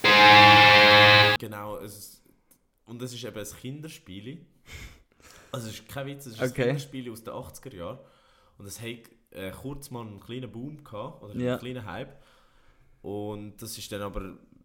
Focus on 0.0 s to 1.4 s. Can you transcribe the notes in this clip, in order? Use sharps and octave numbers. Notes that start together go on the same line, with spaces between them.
G#4 C5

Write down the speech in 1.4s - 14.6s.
genau. Es, und es ist eben ein Kinderspiel. Also es ist kein Witz, es ist Okay. ein Kinderspiel aus den 80er Jahren. Und es hat äh, kurz mal einen kleinen Boom gehabt, oder Ja. einen kleinen Hype. Und das ist dann aber